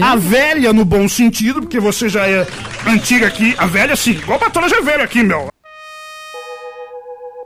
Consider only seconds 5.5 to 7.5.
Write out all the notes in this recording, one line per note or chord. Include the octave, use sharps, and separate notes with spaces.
D#5
B4 G#5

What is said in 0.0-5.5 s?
a velha no bom sentido, porque você já é antiga aqui. A velha, sim. Igual a patroa já é velha aqui, meu.